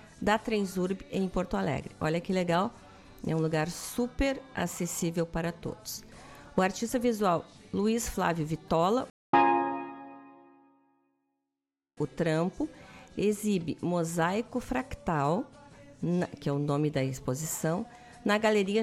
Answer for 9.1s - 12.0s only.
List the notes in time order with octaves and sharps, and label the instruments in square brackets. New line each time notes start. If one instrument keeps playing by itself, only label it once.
[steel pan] C#4 F4 G#5 A#5 C6 D#6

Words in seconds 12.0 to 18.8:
o Trampo, exibe Mosaico Fractal, que é o nome da exposição, na Galeria